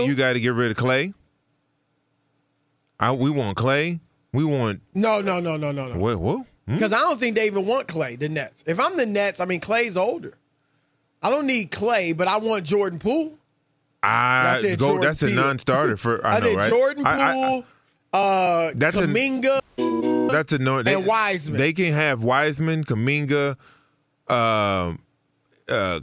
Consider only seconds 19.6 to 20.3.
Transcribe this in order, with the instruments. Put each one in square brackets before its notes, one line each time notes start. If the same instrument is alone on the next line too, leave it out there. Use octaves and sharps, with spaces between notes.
[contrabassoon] B2 [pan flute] E4
[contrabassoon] A#2
[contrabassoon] B2 [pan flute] D#4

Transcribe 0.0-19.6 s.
you got to get rid of Clay. I, we want Clay. We want no, no, no, no, no, no. Wait, what? Because hmm? I don't think they even want Clay, the Nets. If I'm the Nets, I mean, Clay's older. I don't need Clay, but I want Jordan Poole. I that's, go, that's a non-starter for. I, I know, said right? Jordan Poole, I, I, uh, that's Kuminga,